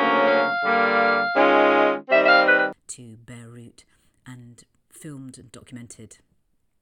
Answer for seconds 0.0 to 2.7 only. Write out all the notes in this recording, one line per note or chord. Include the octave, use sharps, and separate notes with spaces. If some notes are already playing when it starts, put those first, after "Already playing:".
Already playing: D2 C#3 F#3 A#3 C#4
F5
D3 G3 A#3
D#3 G#3 C#4 F4
D#3 G3 C4 E5
E5
F5
B4
B4